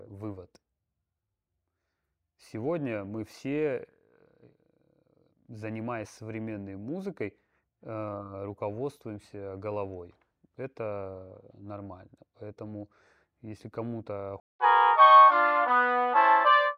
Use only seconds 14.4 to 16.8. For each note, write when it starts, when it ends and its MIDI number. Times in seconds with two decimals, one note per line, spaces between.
14.61 14.91 66
14.61 14.91 68
14.61 14.91 70
14.61 14.91 71
14.61 14.91 80
14.61 14.91 82
14.97 15.28 75
14.97 15.28 79
14.97 15.28 81
14.97 15.28 85
15.30 15.65 62
15.30 15.65 65
15.67 16.09 59
16.14 16.43 61
16.14 16.43 64
16.14 16.43 72
16.14 16.43 81
16.45 16.65 72
16.45 16.65 74